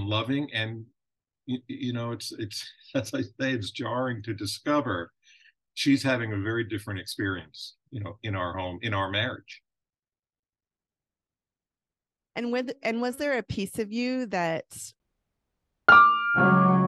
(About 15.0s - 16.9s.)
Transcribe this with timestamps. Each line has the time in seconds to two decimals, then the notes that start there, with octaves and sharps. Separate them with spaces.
15.88 D6 F6
16.35 C#2 F#3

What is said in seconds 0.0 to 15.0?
loving and you, you know it's it's as i say it's jarring to discover she's having a very different experience you know in our home in our marriage. And with and was there a piece of you that